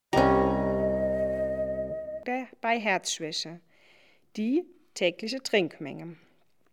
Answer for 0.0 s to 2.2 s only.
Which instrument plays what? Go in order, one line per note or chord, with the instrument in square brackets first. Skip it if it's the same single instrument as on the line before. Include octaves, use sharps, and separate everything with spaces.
[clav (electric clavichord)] C2 A#5 [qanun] G3 C#4 [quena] D#5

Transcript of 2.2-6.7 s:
der, bei Herzschwäche, die tägliche Trinkmenge.